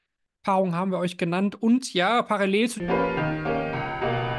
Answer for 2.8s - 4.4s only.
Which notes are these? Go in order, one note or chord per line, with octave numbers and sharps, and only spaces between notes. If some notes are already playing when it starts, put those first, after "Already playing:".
Already playing: F3
A#3 C#4 F4 B4
D#3
A#3 C#4
C#2
B2 A#3